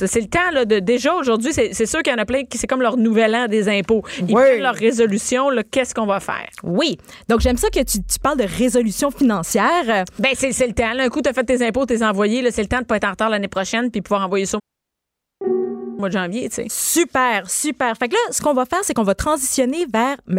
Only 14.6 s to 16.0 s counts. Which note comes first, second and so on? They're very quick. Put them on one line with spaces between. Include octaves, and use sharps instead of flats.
G4 F#4 A#3